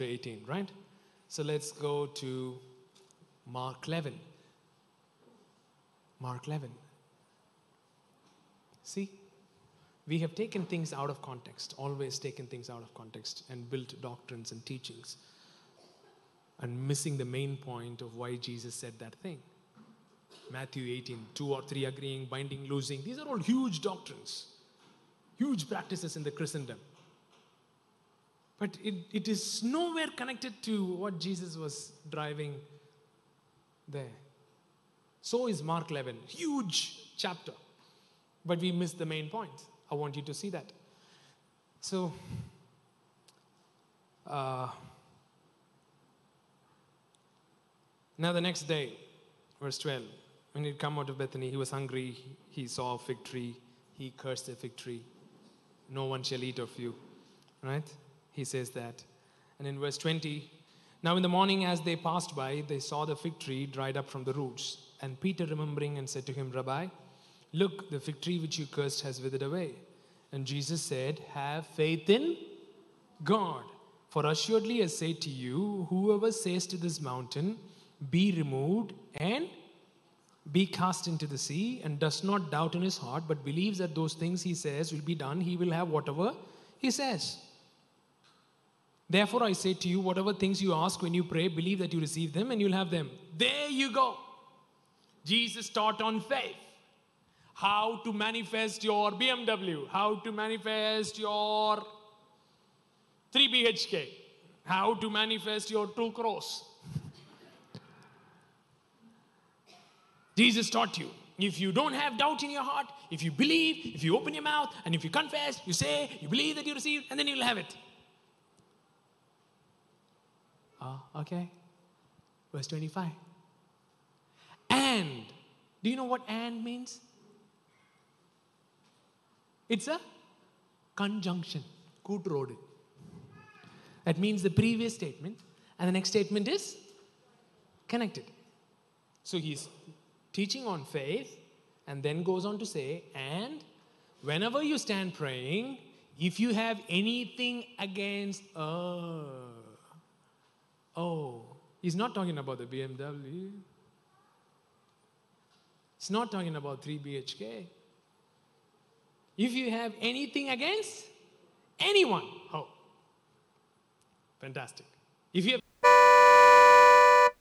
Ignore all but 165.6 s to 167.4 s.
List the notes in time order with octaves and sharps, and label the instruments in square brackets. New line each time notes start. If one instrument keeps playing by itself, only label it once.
[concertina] B4 D5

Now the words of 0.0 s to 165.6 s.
18, right? So let's go to Mark 11. Mark 11. See, we have taken things out of context, always taken things out of context, and built doctrines and teachings, and missing the main point of why Jesus said that thing. Matthew 18, two or three agreeing, binding, losing. These are all huge doctrines, huge practices in the Christendom. But it, it is nowhere connected to what Jesus was driving there. So is Mark 11, huge chapter. But we missed the main point. I want you to see that. So, uh, now the next day, verse 12, when he'd come out of Bethany, he was hungry. He saw a fig tree. He cursed the fig tree. No one shall eat of you. Right? He says that. And in verse 20, now in the morning as they passed by, they saw the fig tree dried up from the roots. And Peter, remembering, and said to him, Rabbi, look, the fig tree which you cursed has withered away. And Jesus said, Have faith in God. For assuredly I say to you, whoever says to this mountain, Be removed and be cast into the sea, and does not doubt in his heart, but believes that those things he says will be done, he will have whatever he says. Therefore, I say to you, whatever things you ask when you pray, believe that you receive them and you'll have them. There you go. Jesus taught on faith. How to manifest your BMW, how to manifest your 3 BHK, how to manifest your 2 crores. Jesus taught you. If you don't have doubt in your heart, if you believe, if you open your mouth, and if you confess, you say, you believe that you receive, and then you'll have it. Ah, okay. Verse 25. And, do you know what and means? It's a conjunction. Kootrodu. That means the previous statement, and the next statement is connected. So he's teaching on faith and then goes on to say, and whenever you stand praying, if you have anything against, uh, oh, he's not talking about the BMW. He's not talking about 3 BHK. If you have anything against anyone, oh, fantastic. If you have